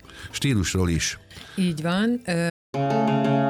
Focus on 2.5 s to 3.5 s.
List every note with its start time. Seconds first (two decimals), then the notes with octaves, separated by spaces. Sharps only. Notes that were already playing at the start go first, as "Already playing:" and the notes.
2.74 C#3
2.90 A3
3.07 C#3
3.24 C#3